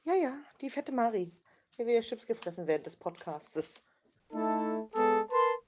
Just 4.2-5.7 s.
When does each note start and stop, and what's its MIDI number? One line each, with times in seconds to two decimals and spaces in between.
4.33 4.79 57
4.33 4.79 63
4.33 4.79 64
4.33 4.79 69
4.94 5.20 56
4.94 5.20 59
4.94 5.20 68
4.94 5.20 69
5.31 5.54 70
5.31 5.54 71
5.31 5.54 81
5.31 5.54 84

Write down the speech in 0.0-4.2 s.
Ja, ja, die fette Mari. Hier wieder Chips gefressen während des Podcastes.